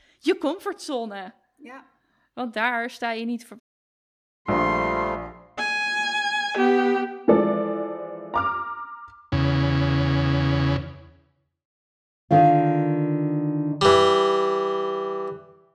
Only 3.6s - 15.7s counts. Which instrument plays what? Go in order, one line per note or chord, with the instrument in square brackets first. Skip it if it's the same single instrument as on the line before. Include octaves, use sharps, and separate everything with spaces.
[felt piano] A#1 [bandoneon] F3 G3 A3 [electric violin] C6
[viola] G#5
B3 G4
[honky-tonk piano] E3 F3 G#3 A4 D5
A#5 D6 F6
[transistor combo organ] E2 C#3
[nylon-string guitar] D3 D#3 F4
[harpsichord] E3 G3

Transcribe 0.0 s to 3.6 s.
je comfortzone. Ja. Want daar sta je niet voor.